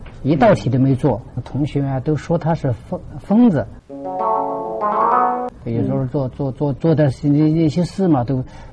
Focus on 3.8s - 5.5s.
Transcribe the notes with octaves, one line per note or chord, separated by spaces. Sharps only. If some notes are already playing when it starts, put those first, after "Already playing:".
C#3
F#3
F#3 A3
C#3
F3
A2
F3 G#3
A3
A2 A#3
F#3 B3
F#3